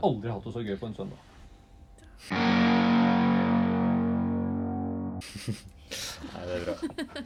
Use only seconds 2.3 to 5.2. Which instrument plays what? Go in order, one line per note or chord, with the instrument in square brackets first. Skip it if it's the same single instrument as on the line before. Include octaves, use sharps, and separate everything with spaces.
[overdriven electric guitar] F#2 A#3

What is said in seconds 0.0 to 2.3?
Aldri hatt det så gøy på en søndag.